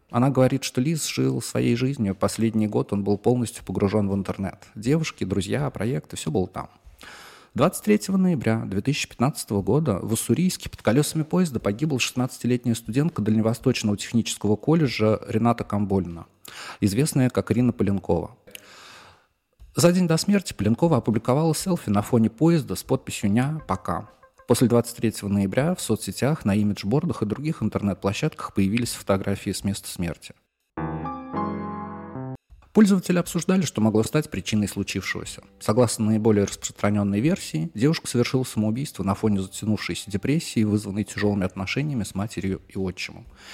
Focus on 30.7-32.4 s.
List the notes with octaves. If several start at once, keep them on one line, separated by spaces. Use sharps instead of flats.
D#2 E3
C4 G#5 D6
F#2 E3 G#3 G#5 C6 C#6
C3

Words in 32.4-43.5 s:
Пользователи обсуждали, что могло стать причиной случившегося. Согласно наиболее распространенной версии, девушка совершила самоубийство на фоне затянувшейся депрессии, вызванной тяжелыми отношениями с матерью и отчимом.